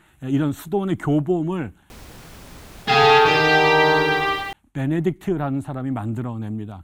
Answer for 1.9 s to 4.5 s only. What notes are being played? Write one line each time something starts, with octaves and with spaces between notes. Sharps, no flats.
G#4 A4 F5 G5
D3 D#3 G4